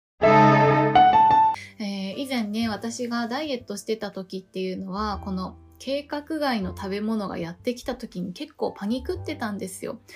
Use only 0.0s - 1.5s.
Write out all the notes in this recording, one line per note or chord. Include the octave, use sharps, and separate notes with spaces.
C#3 G#3 D#4 A4 D#5 E5
F#5
A5
A5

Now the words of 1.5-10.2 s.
えー、以前ね私がダイエットしてた時っていうのはこの計画外の食べ物がやってきた時に結構パニクってたんですよ。